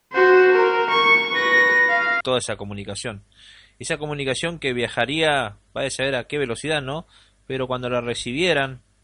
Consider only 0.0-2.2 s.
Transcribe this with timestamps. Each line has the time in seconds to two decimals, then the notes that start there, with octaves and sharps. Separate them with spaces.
0.12 F#4 C5
0.52 A#4
0.90 C#6
1.32 B4 A#6
1.89 F5